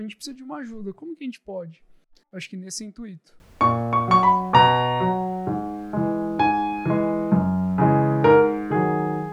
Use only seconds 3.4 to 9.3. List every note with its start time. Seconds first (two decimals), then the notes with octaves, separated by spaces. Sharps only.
3.61 A#2 C#6
3.93 C#6
4.08 F#3 C#6
4.23 B5
4.53 B2 A#5
5.00 F#3
5.47 G#2
5.93 E3 G#3
6.39 G#2 G#5
6.86 E3 G#3
7.32 F#2
7.78 C#3 E3 G#3
8.24 G#2 A#4
8.70 D#3 F#3 G#4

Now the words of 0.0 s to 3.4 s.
A gente precisa de uma ajuda. Como que a gente pode? Acho que nesse intuito.